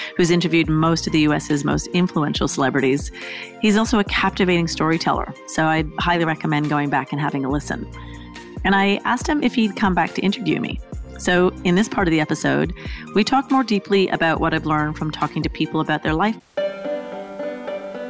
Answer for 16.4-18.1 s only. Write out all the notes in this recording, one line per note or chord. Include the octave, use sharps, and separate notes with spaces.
G3 D5
B3 D4
G3
B3 D4
G3 D5
B3